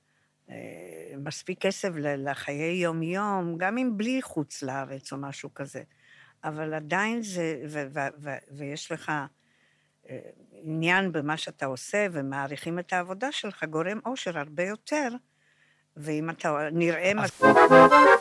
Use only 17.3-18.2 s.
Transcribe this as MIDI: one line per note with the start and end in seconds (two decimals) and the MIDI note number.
17.42 17.51 45
17.42 17.51 49
17.42 17.51 72
17.55 17.65 64
17.55 17.65 66
17.55 17.65 68
17.55 17.65 71
17.70 17.85 52
17.70 17.85 60
17.70 17.85 68
17.70 17.85 72
17.91 18.04 62
17.91 18.04 72
17.91 18.04 84
17.91 18.04 88
18.05 18.14 67
18.05 18.14 70
18.05 18.14 72
18.05 18.14 73